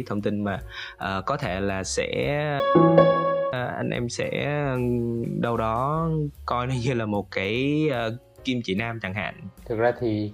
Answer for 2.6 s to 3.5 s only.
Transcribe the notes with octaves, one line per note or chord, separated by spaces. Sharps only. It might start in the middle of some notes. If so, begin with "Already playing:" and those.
Already playing: C#5
E3
C#5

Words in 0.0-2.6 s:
thông tin mà uh, có thể là sẽ